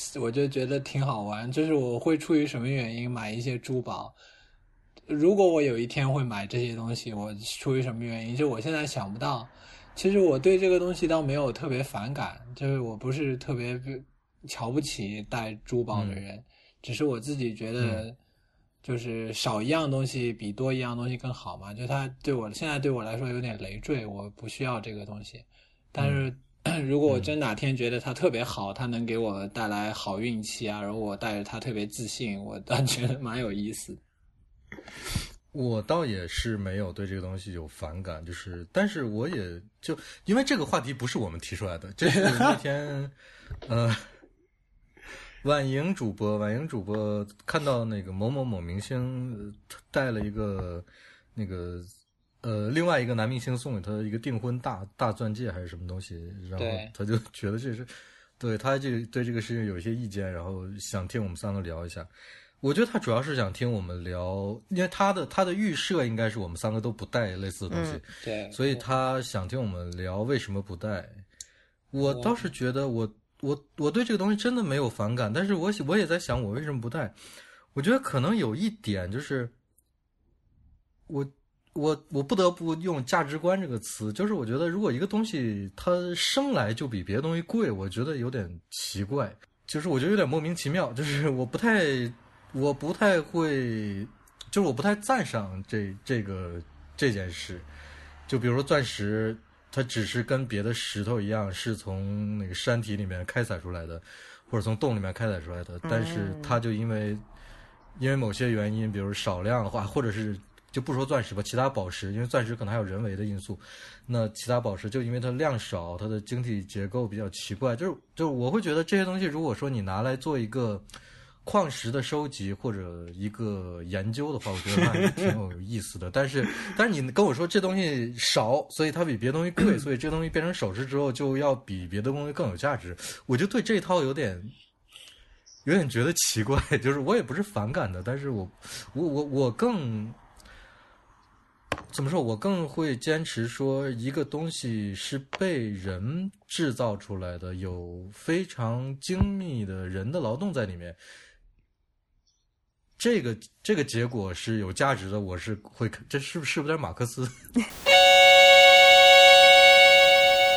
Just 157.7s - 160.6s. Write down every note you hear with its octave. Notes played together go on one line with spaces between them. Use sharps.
C#5 F#5